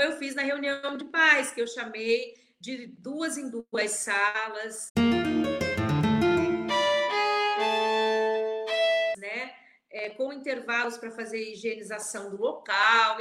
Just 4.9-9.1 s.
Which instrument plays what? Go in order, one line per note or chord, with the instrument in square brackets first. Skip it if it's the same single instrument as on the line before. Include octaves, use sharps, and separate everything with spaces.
[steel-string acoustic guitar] A#3
F4
D#4
C#5
C5
A2
D3
A3
F4
E4
[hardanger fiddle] D5 B5
G#4
A3 A5
E5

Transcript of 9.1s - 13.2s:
né, é, com intervalos para fazer higienização do local,